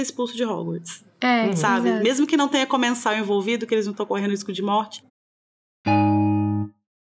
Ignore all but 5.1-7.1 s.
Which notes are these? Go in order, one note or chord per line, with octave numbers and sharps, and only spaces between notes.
G#2 D#4 D5 G#5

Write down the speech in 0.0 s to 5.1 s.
expulso de Hogwarts. É, Uhum. Sabe? exato. Mesmo que não tenha comensal envolvido, que eles não estão correndo risco de morte.